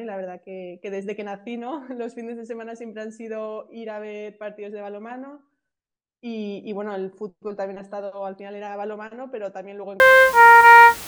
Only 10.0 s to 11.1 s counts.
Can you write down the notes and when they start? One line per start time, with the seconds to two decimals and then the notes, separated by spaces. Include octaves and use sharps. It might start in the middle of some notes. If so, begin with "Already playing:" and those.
Already playing: C5
10.34 A#4
10.62 A#4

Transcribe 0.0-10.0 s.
y la verdad que, que, desde que nací, ¿no? Los fines de semana siempre han sido ir a ver partidos de balonmano Y, bueno, el fútbol también ha estado, al final era balomano, pero también luego en